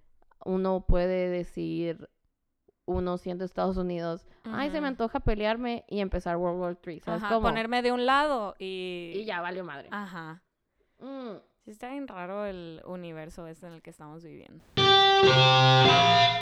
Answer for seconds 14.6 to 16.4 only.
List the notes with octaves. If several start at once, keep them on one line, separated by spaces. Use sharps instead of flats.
G4
G4 C5
F5 B5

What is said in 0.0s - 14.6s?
uno puede decir, uno siendo Estados Unidos, ay, se me antoja pelearme y empezar World War III, ¿sabes Ajá, cómo? ponerme de un lado y... Y ya valió madre. Ajá. Mm, Sí está bien raro el universo este en el que estamos viviendo.